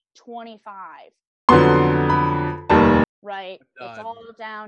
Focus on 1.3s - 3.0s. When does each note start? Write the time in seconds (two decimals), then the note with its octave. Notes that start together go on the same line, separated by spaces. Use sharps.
1.49 F2 D3 F#3 B3 C6
2.10 B5
2.70 F1 D#2 D#3 G3 A5